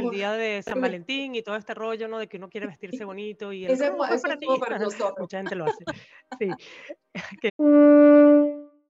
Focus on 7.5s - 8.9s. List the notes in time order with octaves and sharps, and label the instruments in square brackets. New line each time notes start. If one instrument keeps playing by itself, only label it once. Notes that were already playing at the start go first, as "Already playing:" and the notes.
[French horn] D4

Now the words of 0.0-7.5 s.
el día de San Valentín y todo este rollo, ¿no? De que uno quiere vestirse bonito y el ese, es para, para nosotros. Mucha gente lo hace. Sí, qué